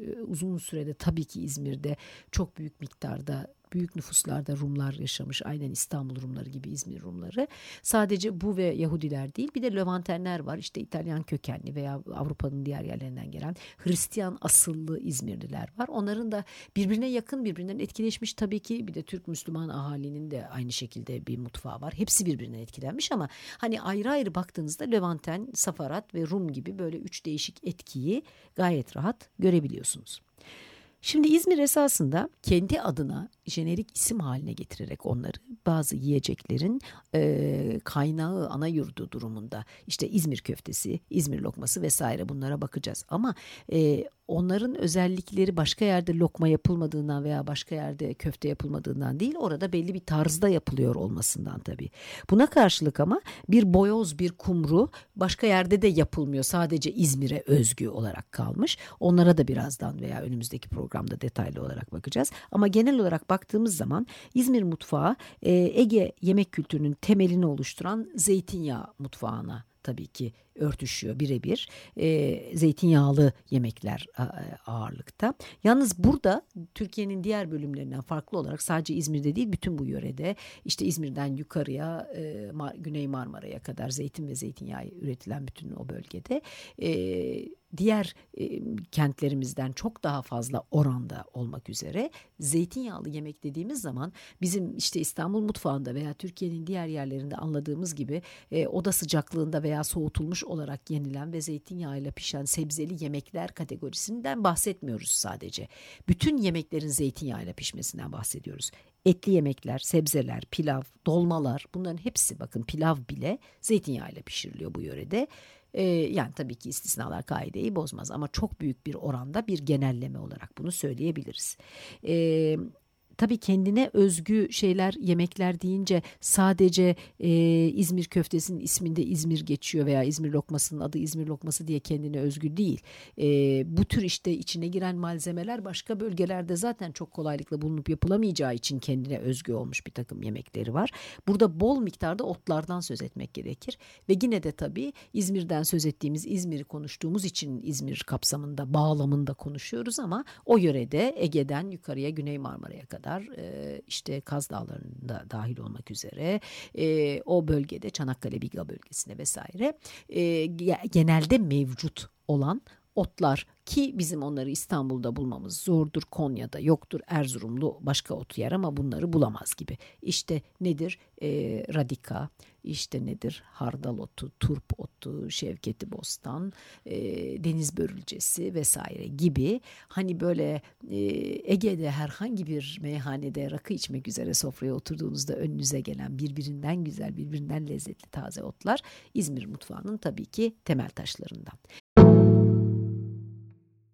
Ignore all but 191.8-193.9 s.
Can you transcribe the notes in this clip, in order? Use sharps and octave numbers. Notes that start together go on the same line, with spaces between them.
A2 E3 F#3 A3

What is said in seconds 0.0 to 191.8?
uzun sürede tabii ki İzmir'de çok büyük miktarda büyük nüfuslarda Rumlar yaşamış. Aynen İstanbul Rumları gibi İzmir Rumları. Sadece bu ve Yahudiler değil bir de Levantenler var. İşte İtalyan kökenli veya Avrupa'nın diğer yerlerinden gelen Hristiyan asıllı İzmirliler var. Onların da birbirine yakın birbirinden etkileşmiş tabii ki bir de Türk Müslüman ahalinin de aynı şekilde bir mutfağı var. Hepsi birbirinden etkilenmiş ama hani ayrı ayrı baktığınızda Levanten, Safarat ve Rum gibi böyle üç değişik etkiyi gayet rahat görebiliyorsunuz. Şimdi İzmir esasında kendi adına jenerik isim haline getirerek onları bazı yiyeceklerin e, kaynağı ana yurdu durumunda işte İzmir köftesi, İzmir lokması vesaire bunlara bakacağız. Ama e, onların özellikleri başka yerde lokma yapılmadığından veya başka yerde köfte yapılmadığından değil orada belli bir tarzda yapılıyor olmasından tabii. Buna karşılık ama bir boyoz bir kumru başka yerde de yapılmıyor sadece İzmir'e özgü olarak kalmış. Onlara da birazdan veya önümüzdeki programda detaylı olarak bakacağız. Ama genel olarak baktığımız zaman İzmir mutfağı e, Ege yemek kültürünün temelini oluşturan zeytinyağı mutfağına tabii ki örtüşüyor birebir. E, zeytinyağlı yemekler ağırlıkta. Yalnız burada Türkiye'nin diğer bölümlerinden farklı olarak sadece İzmir'de değil bütün bu yörede işte İzmir'den yukarıya e, Mar Güney Marmara'ya kadar zeytin ve zeytinyağı üretilen bütün o bölgede e, diğer e, kentlerimizden çok daha fazla oranda olmak üzere zeytinyağlı yemek dediğimiz zaman bizim işte İstanbul mutfağında veya Türkiye'nin diğer yerlerinde anladığımız gibi e, oda sıcaklığında veya soğutulmuş olarak yenilen ve zeytinyağıyla pişen sebzeli yemekler kategorisinden bahsetmiyoruz sadece. Bütün yemeklerin zeytinyağıyla pişmesinden bahsediyoruz etli yemekler, sebzeler, pilav, dolmalar bunların hepsi bakın pilav bile zeytinyağıyla pişiriliyor bu yörede. Ee, yani tabii ki istisnalar kaideyi bozmaz ama çok büyük bir oranda bir genelleme olarak bunu söyleyebiliriz. Ee, tabii kendine özgü şeyler yemekler deyince sadece e, İzmir köftesinin isminde İzmir geçiyor veya İzmir lokmasının adı İzmir lokması diye kendine özgü değil. E, bu tür işte içine giren malzemeler başka bölgelerde zaten çok kolaylıkla bulunup yapılamayacağı için kendine özgü olmuş bir takım yemekleri var. Burada bol miktarda otlardan söz etmek gerekir ve yine de tabii İzmir'den söz ettiğimiz İzmir'i konuştuğumuz için İzmir kapsamında bağlamında konuşuyoruz ama o yörede Ege'den yukarıya Güney Marmara'ya kadar kadar e, işte Kaz Dağları'nda dahil olmak üzere e, o bölgede Çanakkale Biga bölgesine vesaire e, genelde mevcut olan otlar ki bizim onları İstanbul'da bulmamız zordur. Konya'da yoktur. Erzurumlu başka ot yer ama bunları bulamaz gibi. İşte nedir? E, radika, işte nedir? Hardal otu, turp otu, şevketi bostan, e, deniz börülcesi vesaire gibi. Hani böyle e, Ege'de herhangi bir meyhanede rakı içmek üzere sofraya oturduğunuzda önünüze gelen birbirinden güzel, birbirinden lezzetli taze otlar İzmir mutfağının tabii ki temel taşlarından.